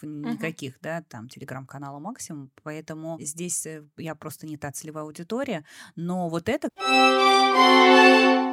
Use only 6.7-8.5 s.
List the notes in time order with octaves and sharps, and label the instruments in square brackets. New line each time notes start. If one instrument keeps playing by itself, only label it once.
[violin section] C4 G4 E6
D6
C4 F#4 A4 C6
A5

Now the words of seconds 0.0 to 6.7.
никаких, uh-huh. да, там, телеграм-канала максимум, поэтому здесь э, я просто не та целевая аудитория. Но вот это,